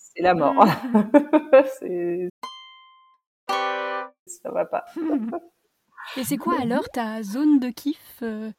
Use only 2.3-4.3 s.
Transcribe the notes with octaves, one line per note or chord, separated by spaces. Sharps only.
C6
C4 G4 B4 D5 C#6